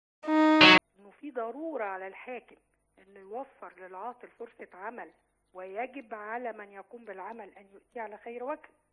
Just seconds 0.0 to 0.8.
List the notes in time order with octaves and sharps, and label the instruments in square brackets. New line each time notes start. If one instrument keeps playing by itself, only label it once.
[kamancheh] D#4
[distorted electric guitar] F#3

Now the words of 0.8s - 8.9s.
إنه في ضرورة على الحاكم إنه يوفر للعاطل فرصة عمل ويجب على من يقوم بالعمل أن يؤتي على خير وجه